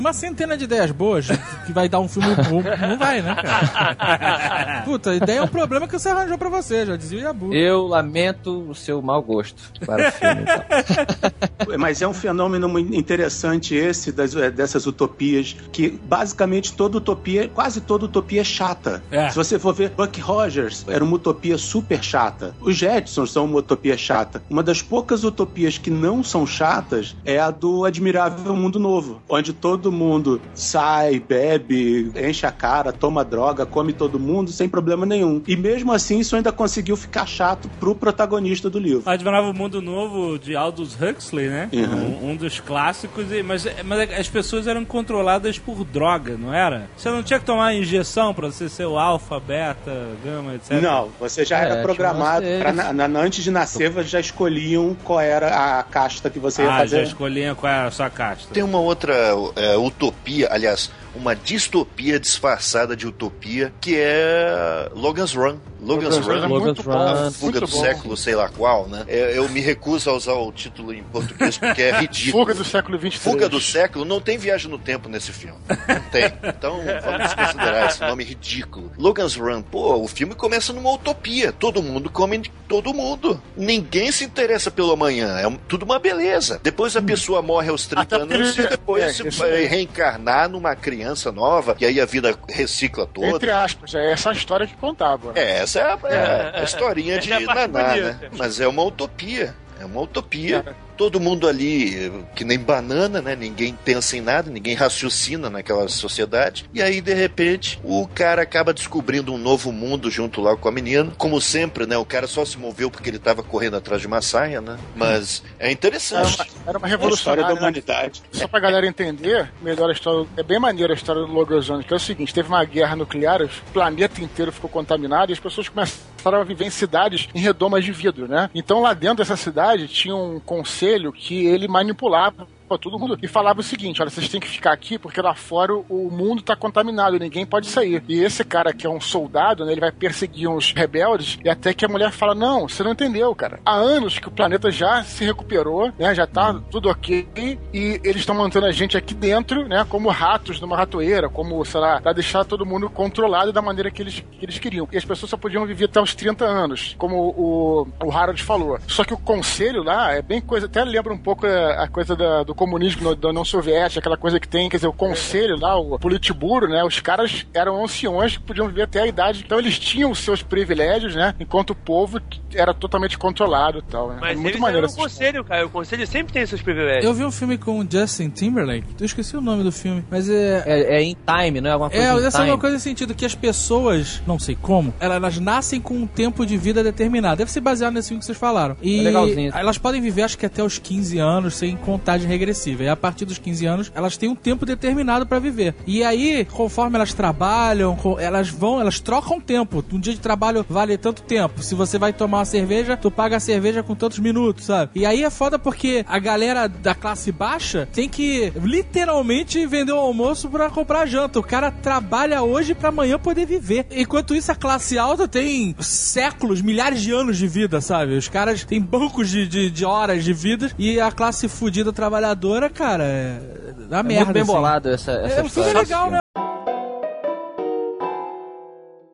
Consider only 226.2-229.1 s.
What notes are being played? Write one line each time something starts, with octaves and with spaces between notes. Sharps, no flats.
G3 E4 F#4 C5
B3 B4 C5 F5 F#5
D#5
E4 D5
D#4 F#4 A#4
E3 F#4 C5 A5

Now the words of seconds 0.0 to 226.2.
uma centena de ideias boas que vai dar um filme bom. Não vai, né, cara? Puta, a ideia é um problema que você arranjou pra você, já dizia o Yabu. Eu lamento o seu mau gosto para o filme. Então. Mas é um fenômeno muito interessante esse das, eh, dessas utopias, que basicamente toda utopia, quase toda utopia é chata. É. Se você for ver, Buck Rogers era uma utopia super chata. Os Jetsons são uma utopia chata. Uma das poucas utopias que não são chatas é a do Admirável Mundo Novo, onde todo mundo sai, bebe, enche a cara, toma droga, come todo mundo sem problema nenhum. E mesmo assim, isso ainda conseguiu ficar chato pro protagonista do livro. Admirava o Mundo Novo de Aldous Huxley, né? Um, um dos clássicos, mas, mas as pessoas eram controladas por droga, não era? Você não tinha que tomar injeção pra você ser o alfa, beta, gama, etc. Não, você já É, era programado. pra na- na- antes de nascer, vocês já escolhiam qual era a casta que você ia Ah, já fazer. escolhiam qual era a sua casta. Tem uma outra é, utopia, aliás, uma distopia disfarçada de utopia, que é Logan's Run. Logan's, Logan's Run é muito Logan's bom, Run, a fuga muito do bom. século, sei lá qual, né? É, eu me recuso a usar o título em português porque é ridículo. Fuga do século XXIII. Fuga do século não tem viagem no tempo nesse filme. Não tem. Então vamos desconsiderar esse nome ridículo. Logan's Run, pô, o filme começa numa utopia. Todo mundo come todo mundo. Ninguém se interessa pelo amanhã. É tudo uma beleza. Depois a pessoa morre aos 30 Até porque anos e depois é, se reencarnar numa criança nova e aí a vida recicla toda. Entre aspas, é essa a história que contava. É, essa é a, é a historinha de Essa é a parte Naná, né? Mas é uma utopia. É uma utopia. Todo mundo ali, que nem banana, né? Ninguém pensa em nada, ninguém raciocina naquela sociedade. E aí, de repente, o cara acaba descobrindo um novo mundo junto lá com a menina. Como sempre, né? O cara só se moveu porque ele tava correndo atrás de uma saia, né? Mas é Era interessante. uma, era uma É a história da né? humanidade. Só pra galera entender melhor a história. É bem maneira a história do Run, que é o seguinte: teve uma guerra nuclear, o planeta inteiro ficou contaminado e as pessoas começaram a viver em cidades em redomas de vidro, né? Então lá dentro dessa cidade tinha um conselho que ele manipulava pra todo mundo e falava o seguinte: olha, vocês têm que ficar aqui porque lá fora o mundo tá contaminado, ninguém pode sair. E esse cara que é um soldado, né, ele vai perseguir uns rebeldes e até que a mulher fala: não, você não entendeu, cara. Há anos que o planeta já se recuperou, né, já tá tudo ok e eles estão mantendo a gente aqui dentro, né, como ratos numa ratoeira, como, sei lá, pra deixar todo mundo controlado da maneira que eles, que eles queriam. E as pessoas só podiam viver até os 30 anos, como o, o Harold falou. Só que o conselho lá é bem coisa, até lembra um pouco a, a coisa da- do comunismo da União Soviética, aquela coisa que tem, quer dizer, o conselho lá, o Politburo, né, os caras eram anciões que podiam viver até a idade, então eles tinham os seus privilégios, né, enquanto o povo era totalmente controlado e tal, né. Mas é muito maneiro essa conselho, cara. O conselho sempre tem seus privilégios. Eu vi um filme com o Justin Timberlake, eu esqueci o nome do filme, mas é. É, é em time, não é alguma coisa É, essa é time? uma coisa no sentido que as pessoas, não sei como, elas, nascem com um tempo de vida determinado. Deve ser baseado nesse filme que vocês falaram. E É legalzinho. elas podem viver, acho que até os 15 anos, sem contagem regressiva. E a partir dos 15 anos, elas têm um tempo determinado pra viver. E aí, conforme elas trabalham, elas vão, elas trocam tempo. Um dia de trabalho vale tanto tempo. Se você vai tomar uma cerveja, tu paga a cerveja com tantos minutos, sabe? E aí é foda porque a galera da classe baixa tem que literalmente vender o almoço pra comprar janta. O cara trabalha hoje pra amanhã poder viver. Enquanto isso, a classe alta tem séculos, milhares de anos de vida, sabe? Os caras têm bancos de, de, de horas de vida e a classe fudida trabalhadora, cara, é da É merda. muito bem assim. bolado essa, essa É, o filme é legal, não é